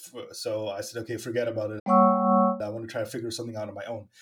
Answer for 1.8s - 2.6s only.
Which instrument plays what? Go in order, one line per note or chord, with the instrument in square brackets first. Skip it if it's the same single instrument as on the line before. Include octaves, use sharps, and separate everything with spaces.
[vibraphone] G3 A#3 C#5 F#5 C#6 E6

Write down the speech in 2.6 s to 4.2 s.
I want to try to figure something out on my own.